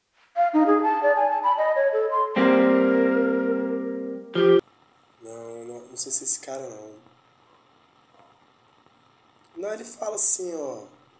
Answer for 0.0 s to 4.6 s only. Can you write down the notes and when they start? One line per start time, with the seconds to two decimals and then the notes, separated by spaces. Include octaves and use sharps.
0.37 F5
0.54 D#4
0.67 G#4
0.83 A5
1.03 D5
1.16 G#5
1.30 A5
1.43 B5
1.58 D#5
1.76 C#5
1.93 A4
2.11 C6
2.36 G3 A#3 C4 A#4
4.35 F3 G4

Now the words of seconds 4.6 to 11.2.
Não, não, não sei se é esse cara não. Não, ele fala assim, ó.